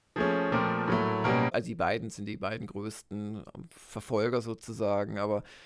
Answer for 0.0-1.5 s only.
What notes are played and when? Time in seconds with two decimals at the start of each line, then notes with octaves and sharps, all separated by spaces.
0.16 F3 A3 C#4 G#4
0.52 A#2 F3 A3 C4 A#4
0.88 A2 F#3 A3
1.24 B2 G3 A#3 C#4 A#4